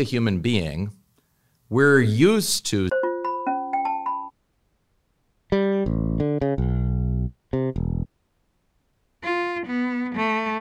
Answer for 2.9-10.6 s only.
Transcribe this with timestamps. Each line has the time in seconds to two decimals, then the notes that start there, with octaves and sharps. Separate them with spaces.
2.91 C5
3.03 F4
3.25 B5
3.47 C#4
3.73 G5
3.85 A5
4.06 B5
5.52 G3
5.86 A1
6.20 D3
6.41 C#3
6.58 B1
7.53 C3
7.76 E1
9.24 F4
9.67 B3
10.15 A3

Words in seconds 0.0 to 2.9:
human being, we're used to